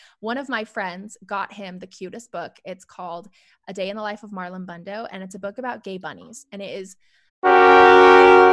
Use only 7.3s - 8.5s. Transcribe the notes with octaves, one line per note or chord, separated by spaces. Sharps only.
C#4 F#4 G4 A#4